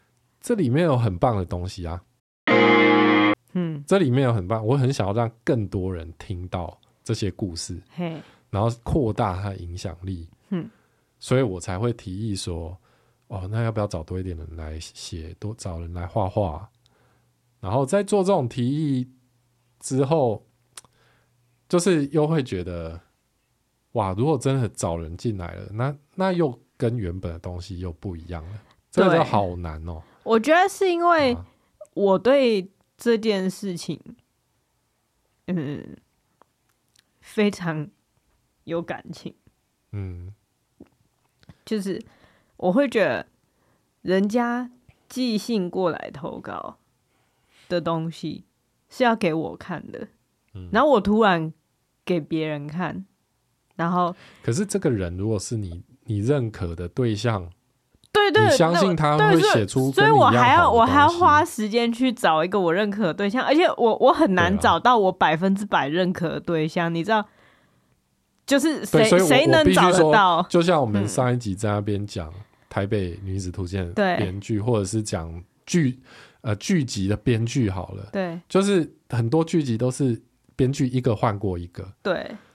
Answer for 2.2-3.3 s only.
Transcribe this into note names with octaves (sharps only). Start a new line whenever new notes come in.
A#2 G#3 A#3 D#4 C5